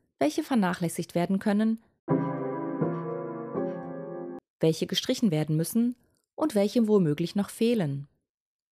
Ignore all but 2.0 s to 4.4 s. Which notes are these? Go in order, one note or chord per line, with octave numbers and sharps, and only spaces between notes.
C#3 E3 G3 C4 E4
E3 A#3 C#4 F4
F3 G#3 C4 G4 C#5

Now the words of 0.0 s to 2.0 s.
welche vernachlässigt werden können,